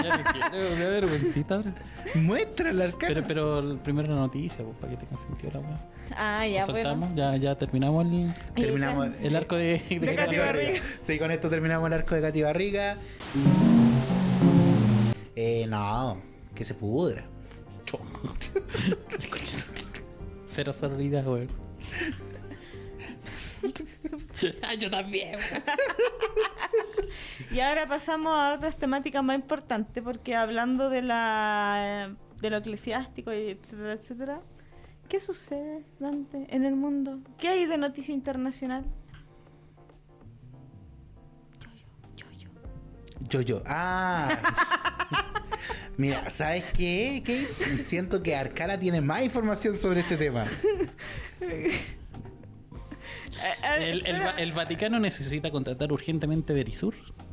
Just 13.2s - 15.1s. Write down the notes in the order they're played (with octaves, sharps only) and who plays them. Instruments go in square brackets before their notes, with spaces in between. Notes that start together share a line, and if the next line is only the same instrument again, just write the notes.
[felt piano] C#3
[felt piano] C3 D#3 [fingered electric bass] F#3
[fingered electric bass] A#3
C3
C3
F#3
C3
[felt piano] C#3 F3 [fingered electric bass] C#4
[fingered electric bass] A#2
G#3
A#2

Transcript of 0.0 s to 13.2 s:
ya ni quiero, vergüencita ahora. Muéstrala, arcana. Pero, pero primero la noticia, pues, para que te consentió la web. Ah, ya, bueno. Ya, ya terminamos el, Terminamos el arco de, de, De Katy Barriga. Sí, con esto terminamos el arco de Katy Barriga.